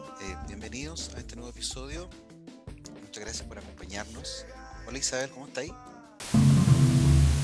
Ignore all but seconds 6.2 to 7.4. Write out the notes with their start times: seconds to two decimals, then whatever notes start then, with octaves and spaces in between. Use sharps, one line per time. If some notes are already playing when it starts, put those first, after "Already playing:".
6.34 F#2 C#3 A3 B3
6.50 G#3
6.57 F3 G3
6.67 C2 B2 D3 E3
7.02 D2 C#3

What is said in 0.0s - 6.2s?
Eh, bienvenidos a este nuevo episodio. Muchas gracias por acompañarnos. Hola Isabel, ¿cómo está ahí?